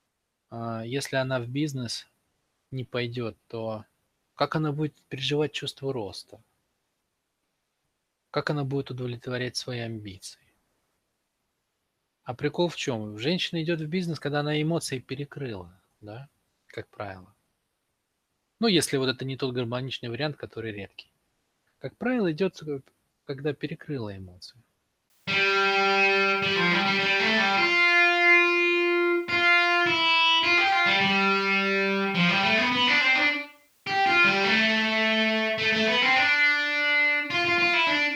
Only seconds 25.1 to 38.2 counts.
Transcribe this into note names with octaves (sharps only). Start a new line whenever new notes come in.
G3
G3
F3
G3
G3
G3
A3
G3
F4
F4
E4
F4
G4
F4
G3
G3
F3
G3
A3
B3
B3
D4
C4
D4
G4
F4
G3
A3
A3
A3
B3
C4
D4
F4
F4
F4
E4
D4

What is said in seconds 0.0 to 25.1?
э, если она в бизнес не пойдет, то как она будет переживать чувство роста? Как она будет удовлетворять свои амбиции? А прикол в чем? Женщина идет в бизнес, когда она эмоции перекрыла, да, как правило. Ну, если вот это не тот гармоничный вариант, который редкий. Как правило, идет, когда перекрыла эмоции.